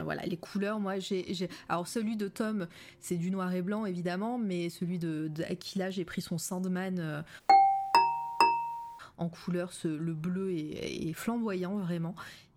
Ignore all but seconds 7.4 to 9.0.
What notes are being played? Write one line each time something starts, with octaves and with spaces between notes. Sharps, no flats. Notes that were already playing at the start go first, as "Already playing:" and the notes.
G5
A#5
A#5